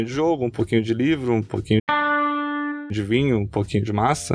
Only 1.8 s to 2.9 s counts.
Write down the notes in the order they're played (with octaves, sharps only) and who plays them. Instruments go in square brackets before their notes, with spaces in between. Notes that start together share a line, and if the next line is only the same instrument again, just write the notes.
[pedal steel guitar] D4